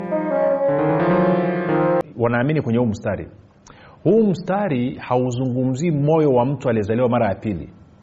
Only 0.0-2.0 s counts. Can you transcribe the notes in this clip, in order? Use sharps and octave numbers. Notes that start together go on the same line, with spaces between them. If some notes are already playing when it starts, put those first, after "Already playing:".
Already playing: F3 G3
D#4
C#4
C#4
D3
D#3
E3
F3
E3 F#3
D#3 F3 C4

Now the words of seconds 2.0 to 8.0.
wanaamini kwenye huu mstari. Huu mstari hauzungumzii moyo wa mtu aliyezaliwa mara ya pili.